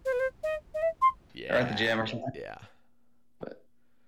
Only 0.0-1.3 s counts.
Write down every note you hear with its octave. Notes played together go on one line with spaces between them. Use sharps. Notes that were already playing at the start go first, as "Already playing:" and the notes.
C5
B4
C5
D#5
D#5
E5
C6